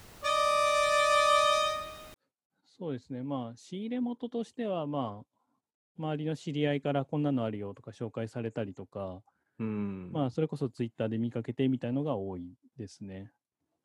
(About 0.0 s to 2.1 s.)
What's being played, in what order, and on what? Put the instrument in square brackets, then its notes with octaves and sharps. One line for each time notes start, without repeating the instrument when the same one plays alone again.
[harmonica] D5 D#5